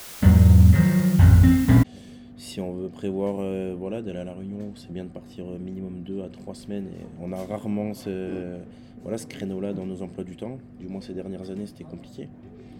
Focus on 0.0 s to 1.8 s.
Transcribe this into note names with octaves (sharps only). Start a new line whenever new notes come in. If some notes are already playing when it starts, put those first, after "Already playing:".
E2 G#2 F#3 G#3
D#3 F3 F#3
A1 F2 G#2
C4
A1 A#2 C4 C#4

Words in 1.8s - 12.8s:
si on veut prévoir euh, voilà, d'aller à la Réunion, c'est bien de partir euh, minimum deux à trois semaines. Et on a rarement ce, voilà, ce créneau-là dans nos emplois du temps. Du moins ces dernières années, c'était compliqué.